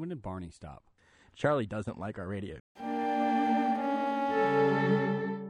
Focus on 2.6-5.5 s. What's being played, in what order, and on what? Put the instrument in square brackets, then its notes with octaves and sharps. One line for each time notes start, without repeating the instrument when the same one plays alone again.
[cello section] A#3 D4 [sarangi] G5
[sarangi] C#4
[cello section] C#3 G3 A4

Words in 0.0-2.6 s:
when did Barney stop? Charlie doesn't like our radio